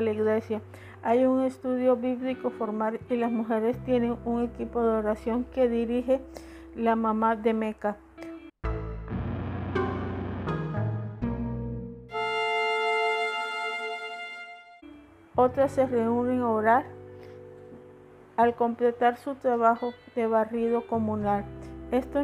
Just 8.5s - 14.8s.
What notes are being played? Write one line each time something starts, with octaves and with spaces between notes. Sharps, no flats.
A1 A2 E5
C2 F#2 A#2
C4 F#4 G4
D#3 F3 G#4
A2 G#3
B1 A#3
A4 F5